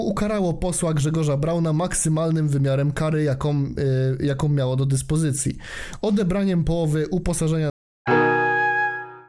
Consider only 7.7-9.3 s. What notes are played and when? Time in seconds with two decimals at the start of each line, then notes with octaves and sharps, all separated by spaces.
8.07 B2 D#3 G#5